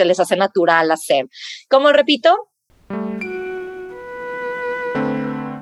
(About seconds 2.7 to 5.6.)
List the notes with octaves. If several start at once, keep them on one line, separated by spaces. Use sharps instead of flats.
G3 A3
F#4 D7
B4
D3 A3 C4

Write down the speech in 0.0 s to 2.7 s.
les hace natural hacer. Como repito,